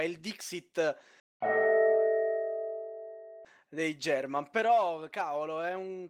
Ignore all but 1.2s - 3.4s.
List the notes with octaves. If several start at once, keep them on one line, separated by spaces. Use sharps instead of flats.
G4 A4 A#4 D#5 E5 F#5